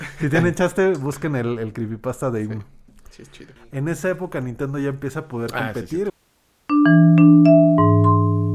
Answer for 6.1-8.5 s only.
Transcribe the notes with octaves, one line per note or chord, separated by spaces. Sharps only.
D4
E3
D4
E5
G#2
C6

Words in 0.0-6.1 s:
Si tienen chaste, busquen el, el creepypasta de himno. Sí, es chido. En esa época Nintendo ya empieza a poder Ah, competir, sí.